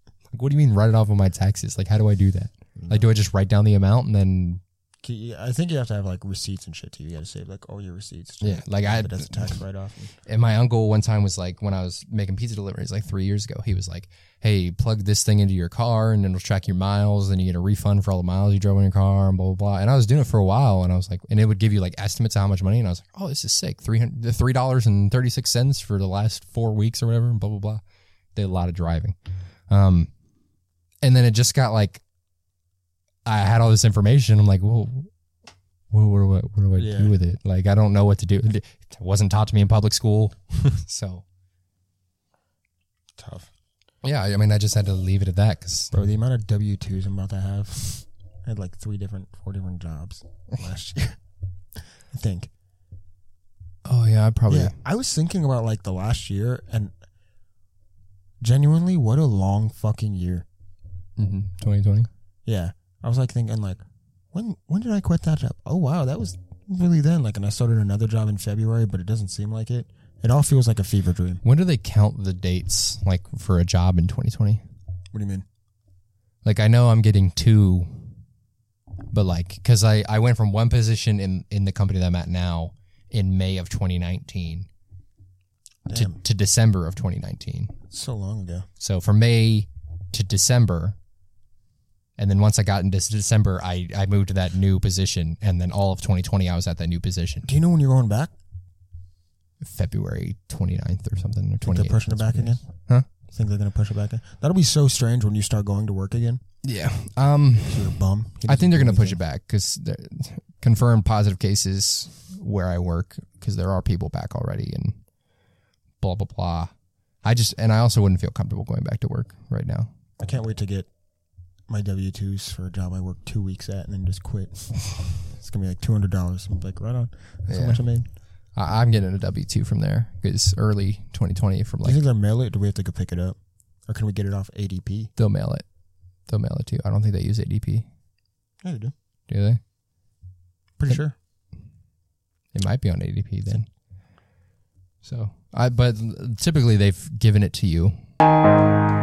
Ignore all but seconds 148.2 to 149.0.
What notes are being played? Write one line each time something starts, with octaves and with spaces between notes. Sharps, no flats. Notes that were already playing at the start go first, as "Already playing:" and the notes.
Already playing: D#3 G#5
G#2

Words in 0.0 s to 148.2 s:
like, what do you mean write it off on my taxes? Like, how do I do that? Like, do I just write down the amount and then I think you have to have like receipts and shit too. You got to save like all your receipts. Yeah, like I- it as a tax write off. And my uncle one time was like, when I was making pizza deliveries like three years ago, he was like, "Hey, plug this thing into your car, and it'll track your miles, and you get a refund for all the miles you drove in your car, and blah blah blah." And I was doing it for a while, and I was like, and it would give you like estimates of how much money, and I was like, "Oh, this is sick three hundred three dollars and thirty six cents for the last four weeks or whatever." And blah blah blah. Did a lot of driving, um, and then it just got like, I had all this information. I'm like, well. What, what do I, what do I Yeah. do with it? Like, I don't know what to do. It wasn't taught to me in public school. so, Tough, yeah, I mean, I just had to leave it at that because bro. The amount of W twos I'm about to have. I had like three different, four different jobs last year. I think. oh yeah, I probably Yeah, I was thinking about like the last year, and genuinely, what a long fucking year. mm-hmm, 2020. Yeah, I was like thinking like, when when did I quit that job? Oh wow, that was really then. Like, and I started another job in February, but it doesn't seem like it. It all feels like a fever dream. When do they count the dates like for a job in 2020? What do you mean? Like, I know I'm getting two, but like, because I I went from one position in in the company that I'm at now in May of 2019 to Damn, to December of 2019. so long ago. So from May to December, And then once I got into December, I, I moved to that new position. And then all of 2020, I was at that new position. Do you know when you're going back? February 29th or something, or Think 28th. they're pushing it back again? Huh? Think they're gonna push it back in? That'll be so strange when you start going to work again. Yeah. Um, you're a bum. I think they're going to push it back because confirmed positive cases where I work because there are people back already and blah, blah, blah. I just, and I also wouldn't feel comfortable going back to work right now. I can't wait to get my W twos for a job I worked two weeks at and then just quit. it's gonna be like two hundred dollars. I'm like, right on. That's Yeah. how much I made. I, I'm getting a W 2 from there because early 2020 from Do like you think they'll mail it? Or do we have to go pick it up, or can we get it off ADP? they'll mail it. They'll mail it to you. I don't think they use ADP. Yeah, they do. Do they? Pretty sure. It might be on ADP then. So I, but typically they've given it to you.